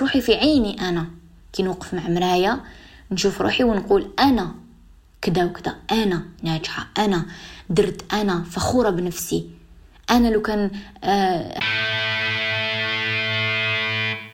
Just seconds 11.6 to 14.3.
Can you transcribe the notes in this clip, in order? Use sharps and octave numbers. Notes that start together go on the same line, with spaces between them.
A3 E4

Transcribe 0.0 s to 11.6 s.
روحي في عيني أنا. كي نوقف مع مرايه نشوف روحي ونقول أنا كذا وكذا. أنا ناجحة. أنا درت. أنا فخورة بنفسي. أنا لو كان آه